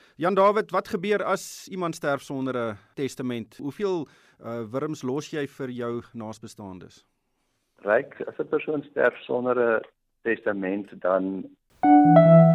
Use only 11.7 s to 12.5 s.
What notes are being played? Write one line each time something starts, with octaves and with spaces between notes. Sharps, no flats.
D4 F#5
E3
E5
E3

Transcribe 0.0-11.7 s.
Jan David, wat gebeur as iemand sterf sonder 'n testament? Hoeveel uh, wurms los jy vir jou naasbestaandes? Ryk, as 'n persoon sterf sonder 'n testament dan